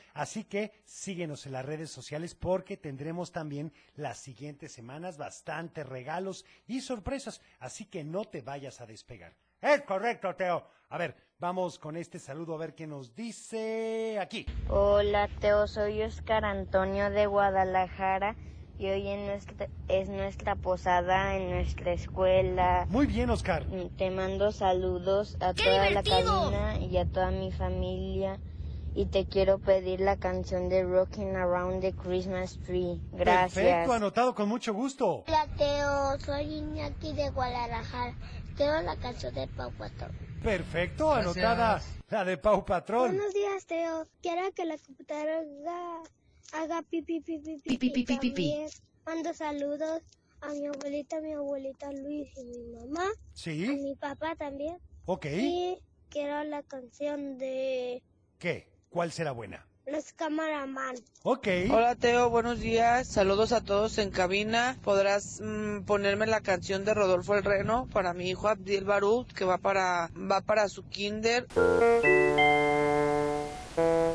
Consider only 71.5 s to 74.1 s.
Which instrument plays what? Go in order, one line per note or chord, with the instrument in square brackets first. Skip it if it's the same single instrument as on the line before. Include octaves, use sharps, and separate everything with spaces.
[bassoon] F2 [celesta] A#4 F6
[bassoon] A#3
[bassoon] D3 [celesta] F#4 B6 E7
[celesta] F#5 C7 G7
[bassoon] E3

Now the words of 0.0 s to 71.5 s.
Así que síguenos en las redes sociales porque tendremos también las siguientes semanas bastantes regalos y sorpresas. Así que no te vayas a despegar. Es correcto, Teo. A ver, vamos con este saludo a ver qué nos dice aquí. Hola Teo, soy Oscar Antonio de Guadalajara y hoy en nuestra, es nuestra posada en nuestra escuela. Muy bien, Oscar. Te mando saludos a ¡Qué toda la cabina y a toda mi familia y te quiero pedir la canción de Rocking Around the Christmas Tree. Gracias. Perfecto, anotado con mucho gusto. Hola Teo, soy Iñaki de Guadalajara. Teo la canción de Pau Patrón. Perfecto, Gracias. anotada la de Pau Patrón. Buenos días Teo, quiero que la computadora haga, pipi pipi pipi. Pi, pi, pi, pi, pi. También Mando saludos a mi abuelita, a mi abuelita Luis y mi mamá. Sí. A mi papá también. Ok. Y quiero la canción de ¿Qué? ¿Cuál será buena? Los Camaraman. Ok. Hola Teo, buenos días. Saludos a todos en cabina. Podrás mm, ponerme la canción de Rodolfo el Reno para mi hijo Abdiel Barut, que va para va para su kinder.